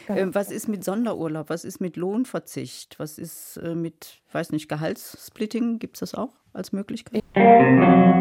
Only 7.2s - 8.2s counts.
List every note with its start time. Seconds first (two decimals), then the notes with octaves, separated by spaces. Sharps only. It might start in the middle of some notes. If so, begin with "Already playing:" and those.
7.36 G3 A#3
7.60 C3
7.77 F2 F#3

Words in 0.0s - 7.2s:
Genau. Ähm, was ist mit Sonderurlaub? Was ist mit Lohnverzicht? Was ist äh, mit, weiß nicht, Gehaltssplitting? Gibt es das auch als Möglichkeit?